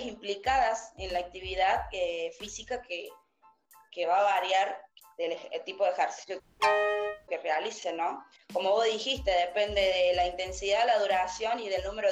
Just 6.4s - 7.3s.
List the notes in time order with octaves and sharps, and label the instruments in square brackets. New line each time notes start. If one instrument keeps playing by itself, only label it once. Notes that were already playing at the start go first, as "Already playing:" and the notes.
[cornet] G#4 [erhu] D#5 [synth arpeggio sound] G5 A5 C6